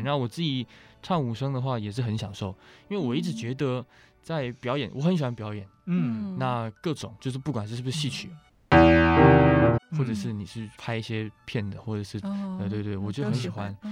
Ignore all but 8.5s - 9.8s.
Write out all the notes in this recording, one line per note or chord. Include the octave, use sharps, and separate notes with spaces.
E2
C3 D#3
A#2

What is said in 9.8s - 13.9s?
或者是你是拍一些片的，或者是，呃，对对，我就很喜欢。